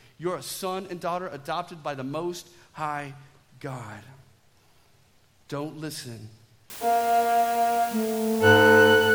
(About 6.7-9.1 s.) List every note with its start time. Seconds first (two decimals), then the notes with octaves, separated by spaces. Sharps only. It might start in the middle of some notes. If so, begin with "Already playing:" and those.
6.82 A#3 F5
7.92 A3
8.41 G#2 A4 F#6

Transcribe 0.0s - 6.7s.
You're a son and daughter adopted by the Most High God. Don't listen